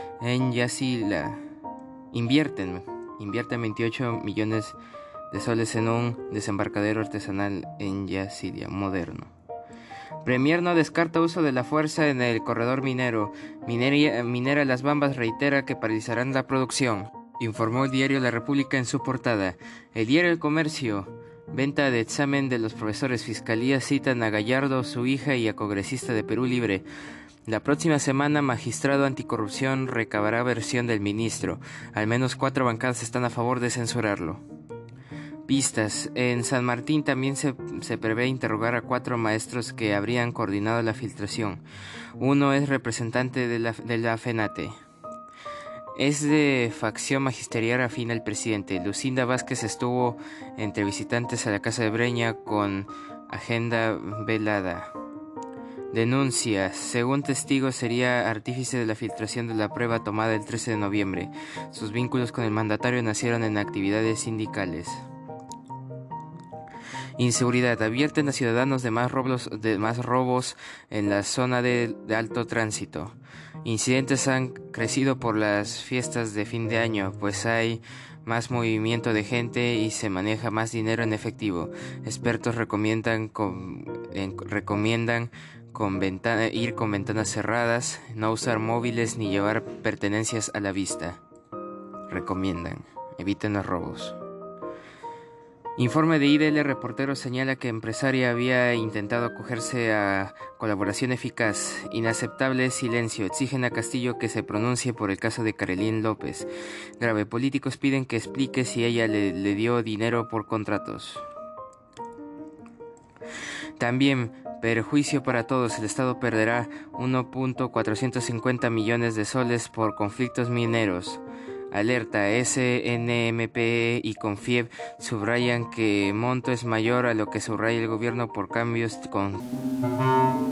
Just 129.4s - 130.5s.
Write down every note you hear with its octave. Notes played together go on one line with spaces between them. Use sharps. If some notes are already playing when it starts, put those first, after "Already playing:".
Already playing: B2
C3
B2
C3
B2
C3
D3